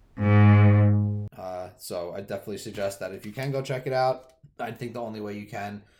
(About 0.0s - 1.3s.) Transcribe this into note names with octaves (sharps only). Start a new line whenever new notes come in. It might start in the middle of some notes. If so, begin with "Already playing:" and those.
G#2